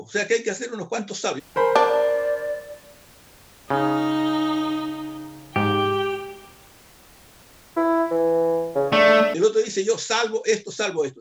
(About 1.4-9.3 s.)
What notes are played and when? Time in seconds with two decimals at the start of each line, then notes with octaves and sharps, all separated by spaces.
1.56 A#4 C5 G#5 B5
1.76 D4 D5
3.70 C#3 D#4
5.56 G#2 G4 G5
7.76 E4
8.11 E3
8.75 C#3
8.92 A3 D4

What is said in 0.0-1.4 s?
O sea que hay que hacer unos cuantos salvos.